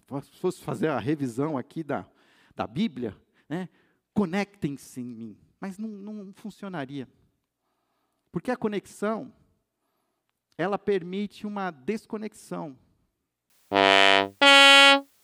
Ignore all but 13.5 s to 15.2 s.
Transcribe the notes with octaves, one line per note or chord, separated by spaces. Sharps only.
G2
C#4